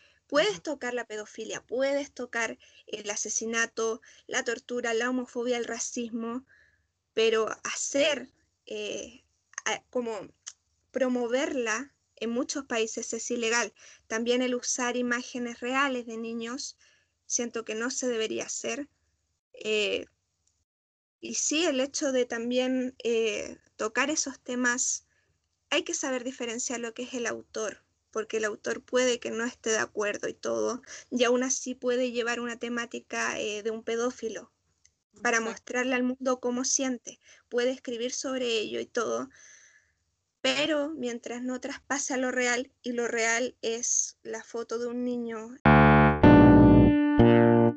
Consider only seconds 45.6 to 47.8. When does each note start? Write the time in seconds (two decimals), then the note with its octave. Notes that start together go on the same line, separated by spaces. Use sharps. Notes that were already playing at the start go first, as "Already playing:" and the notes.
45.65 D2
46.23 A#1 G#2 B2 D4
47.19 A#2